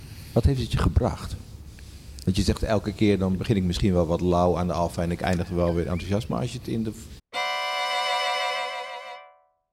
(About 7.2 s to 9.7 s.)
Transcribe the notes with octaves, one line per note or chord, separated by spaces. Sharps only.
C5 D5 E5 F#5 B5